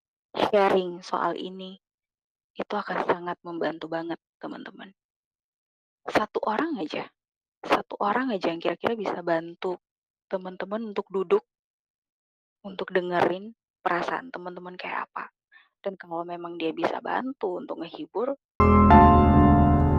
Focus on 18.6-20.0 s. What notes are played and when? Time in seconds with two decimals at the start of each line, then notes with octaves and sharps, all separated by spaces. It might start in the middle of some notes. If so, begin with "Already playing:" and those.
Already playing: E1 G#3 C6 D6 E6
18.90 D2 F5 A5
19.34 D3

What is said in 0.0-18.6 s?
sharing soal ini, itu akan sangat membantu banget teman-teman. Satu orang aja, satu orang aja yang kira-kira bisa bantu teman-teman untuk duduk, untuk dengerin perasaan teman-teman kayak apa. Dan kalau memang dia bisa bantu untuk ngehibur,